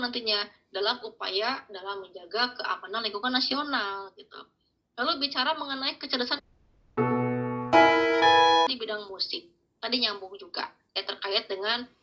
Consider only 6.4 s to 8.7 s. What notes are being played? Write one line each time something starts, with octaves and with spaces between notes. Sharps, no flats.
B2 A4
E4 A#4 G#5 B5 F6
B4 G#5 A6